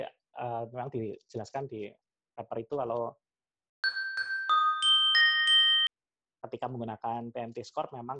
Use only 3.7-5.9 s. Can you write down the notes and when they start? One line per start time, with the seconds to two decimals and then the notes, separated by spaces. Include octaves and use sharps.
3.84 G6
4.17 G6
4.49 D#6
4.82 G7
5.15 A#6
5.47 G7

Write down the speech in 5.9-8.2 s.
ketika menggunakan PMT score memang